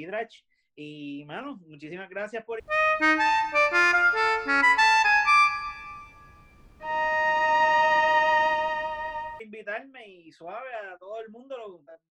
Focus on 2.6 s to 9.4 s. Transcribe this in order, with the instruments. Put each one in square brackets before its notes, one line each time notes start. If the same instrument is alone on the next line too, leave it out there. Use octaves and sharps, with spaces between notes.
[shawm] D#5
D#4
A5
D5
F4
F5
A4
C#4
B5
A5
G#5
D6
[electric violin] D#5 A#5